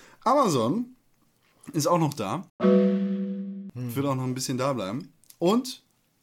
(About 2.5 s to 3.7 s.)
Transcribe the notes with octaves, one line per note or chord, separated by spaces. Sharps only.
F#3 G3 A3 F#4 B4